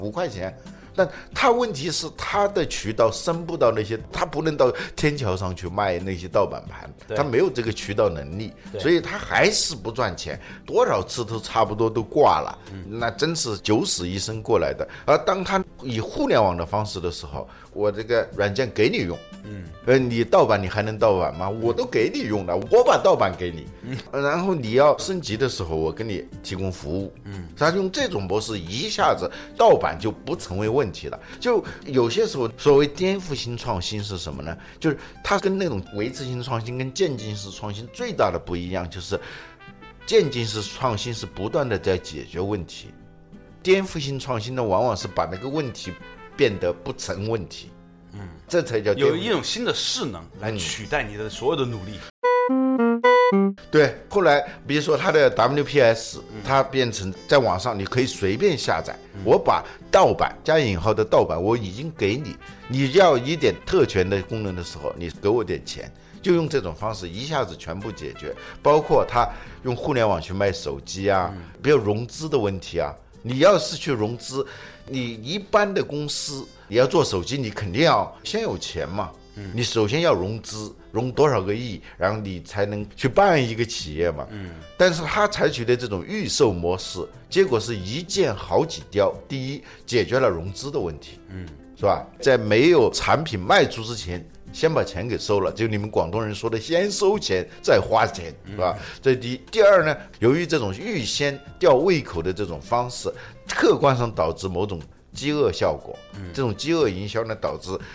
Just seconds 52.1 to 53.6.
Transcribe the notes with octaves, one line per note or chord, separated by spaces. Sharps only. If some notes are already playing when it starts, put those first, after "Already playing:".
B4
C4
A#3
B4
G3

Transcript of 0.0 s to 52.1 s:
五块钱。但他问题是他的渠道升不到那些，他不能到天桥上去卖那些盗版盘，他没有这个渠道能力，所以他还是不赚钱，多少次都差不多都挂了，那真是九死一生过来的。而当他以互联网的方式的时候，我这个软件给你用。嗯，呃，你盗版你还能盗版吗？我都给你用了，我把盗版给你，嗯，然后你要升级的时候，我给你提供服务，嗯，他用这种模式一下子盗版就不成为问题问题了。就有些时候，所谓颠覆性创新是什么呢？就是它跟那种维持性创新跟渐进式创新最大的不一样，就是渐进式创新是不断的在解决问题，颠覆性创新呢，往往是把那个问题变得不成问题。嗯，这才叫有一种新的势能来取代你的所有的努力。